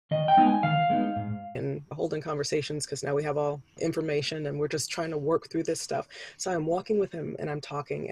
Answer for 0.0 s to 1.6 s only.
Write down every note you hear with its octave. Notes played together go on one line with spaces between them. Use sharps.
D#3 D#5
G5
G#3 B3 D#4
G#5
D#3 F5
G#3 B3 D#4
G#2